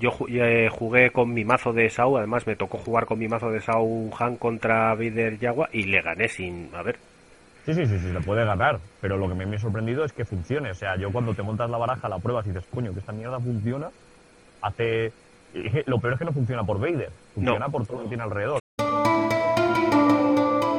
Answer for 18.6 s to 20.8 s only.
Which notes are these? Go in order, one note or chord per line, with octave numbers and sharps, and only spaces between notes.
D4
E4
E4
F4
E4
D4
C4
D4
E4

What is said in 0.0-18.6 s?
Yo eh, jugué con mi mazo de Sau, además me tocó jugar con mi mazo de Sau Han contra Vader Yagua y le gané sin. A ver. Sí, sí, sí, sí, le puede ganar, pero lo que me, ha sorprendido es que funcione. O sea, yo cuando te montas la baraja, la pruebas y dices, coño, que esta mierda funciona, hace. Lo peor es que no funciona por Vader, funciona por todo lo que tiene alrededor.